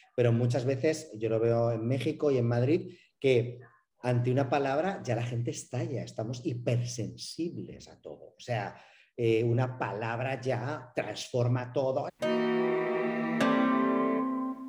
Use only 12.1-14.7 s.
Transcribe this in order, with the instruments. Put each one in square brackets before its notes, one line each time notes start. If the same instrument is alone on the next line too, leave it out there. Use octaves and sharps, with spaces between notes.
[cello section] E3 A#3 G4 [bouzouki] D#4 [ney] F#4
[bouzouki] G3 A3 [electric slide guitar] C4 C5 C#5 [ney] C6